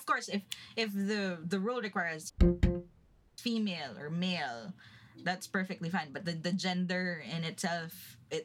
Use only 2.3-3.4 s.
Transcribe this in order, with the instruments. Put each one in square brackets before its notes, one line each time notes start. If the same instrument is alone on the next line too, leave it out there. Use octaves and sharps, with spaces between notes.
[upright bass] F3
F3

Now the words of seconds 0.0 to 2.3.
course if if the the role requires